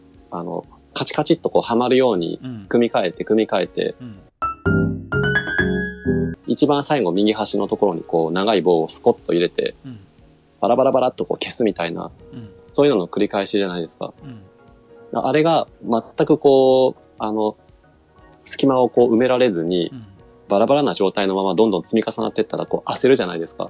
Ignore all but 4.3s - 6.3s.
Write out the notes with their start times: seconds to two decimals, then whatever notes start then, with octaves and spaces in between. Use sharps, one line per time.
4.42 E6
4.65 A1 G2 E3 G3 C4 F6
5.12 C#2 C#3 F#3 F6
5.23 F#6
5.35 G#6
5.47 G6
5.58 C#2 C#3 F#3 G#6
6.05 E2 B2 G3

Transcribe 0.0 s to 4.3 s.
あの、カチカチっとこう、はまるように、うん。組み替えて、組み替えて、うん。